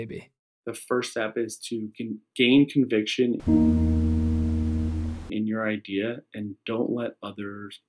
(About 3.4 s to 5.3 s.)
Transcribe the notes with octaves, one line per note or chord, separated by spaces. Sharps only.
E2 A#3 D#4